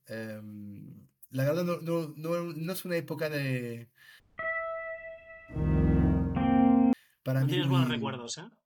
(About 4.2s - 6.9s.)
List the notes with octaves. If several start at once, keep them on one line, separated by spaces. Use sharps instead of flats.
E5
F1 C2 D#3
A#3 C4